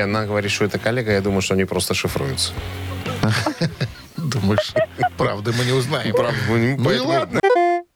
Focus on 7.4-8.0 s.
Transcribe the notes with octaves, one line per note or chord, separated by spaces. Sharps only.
G4
B4
F4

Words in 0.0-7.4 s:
Она говорит, что это коллега. Я думаю, что они просто шифруются. Думаешь, правда мы не узнаем. Правда, мы, не- Ну и ладно.